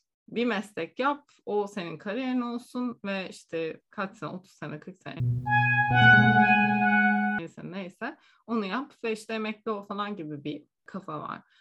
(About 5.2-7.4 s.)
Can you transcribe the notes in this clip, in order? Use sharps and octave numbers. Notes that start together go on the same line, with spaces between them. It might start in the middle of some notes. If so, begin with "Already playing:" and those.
Already playing: B2
G#5
B2 F#5
A3
G#3
A3
G#3 G#5
F#5